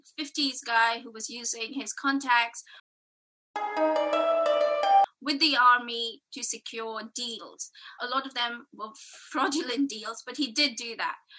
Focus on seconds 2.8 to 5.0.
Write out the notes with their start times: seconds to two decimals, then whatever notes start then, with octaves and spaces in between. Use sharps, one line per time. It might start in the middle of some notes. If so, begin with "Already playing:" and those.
3.56 G#4
3.77 D#4
3.96 D5
4.13 E5
4.46 D5
4.61 D5
4.83 G5